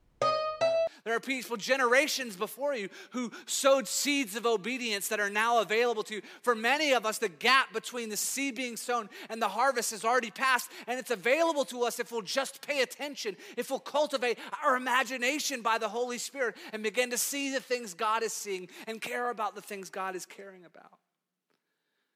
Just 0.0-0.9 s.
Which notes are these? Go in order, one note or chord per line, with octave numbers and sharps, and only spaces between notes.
D#5
E5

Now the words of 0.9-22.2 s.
There are people generations generations before you who sowed seeds of obedience that are now available to you. For many of us, the gap between the seed being sown and the harvest has already passed, and it's available to us if we'll just pay attention, if we'll cultivate our imagination by the Holy Spirit and begin to see the things God is seeing and care about the things God is caring about.